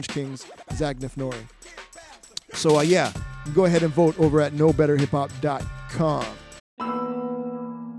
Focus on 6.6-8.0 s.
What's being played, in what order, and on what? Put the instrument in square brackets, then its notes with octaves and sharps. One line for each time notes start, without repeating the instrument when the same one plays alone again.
[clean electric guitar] E2 A#3 [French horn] B3 [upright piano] B5 E6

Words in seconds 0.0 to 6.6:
inch kings, Zagnif Nori. So uh, yeah, go ahead and vote over at knowbetterhiphop.com.